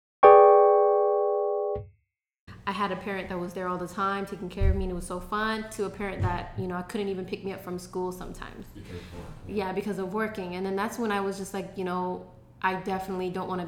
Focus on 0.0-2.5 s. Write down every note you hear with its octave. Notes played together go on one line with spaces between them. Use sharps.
G#4 B4 D5 G5 C#6